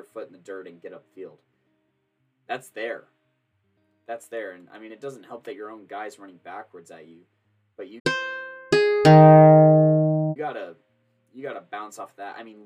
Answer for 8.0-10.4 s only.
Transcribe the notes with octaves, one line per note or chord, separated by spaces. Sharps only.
C5
G#4
D#3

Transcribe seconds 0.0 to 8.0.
foot in the dirt and get upfield. That's there. That's there, and I mean it doesn't help that your own guy's running backwards at you, but you